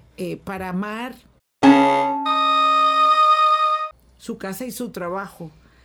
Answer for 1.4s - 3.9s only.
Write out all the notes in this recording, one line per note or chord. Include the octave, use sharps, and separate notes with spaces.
C#3 C#4 A5
D#5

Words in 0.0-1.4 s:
para amar